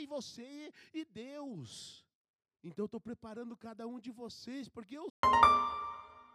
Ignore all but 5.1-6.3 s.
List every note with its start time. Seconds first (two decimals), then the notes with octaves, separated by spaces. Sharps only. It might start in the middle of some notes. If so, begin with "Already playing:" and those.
5.23 C6
5.33 A#5
5.43 D6